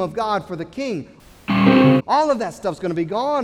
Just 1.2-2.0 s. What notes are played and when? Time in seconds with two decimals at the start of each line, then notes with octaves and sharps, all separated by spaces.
1.49 G3 C#4
1.66 C4 D4 F#4 G4
1.84 C#3